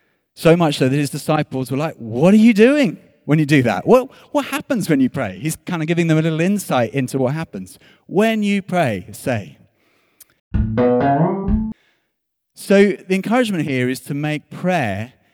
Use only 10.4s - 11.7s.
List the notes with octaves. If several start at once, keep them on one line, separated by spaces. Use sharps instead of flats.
A2
B2
C#3
G3
A3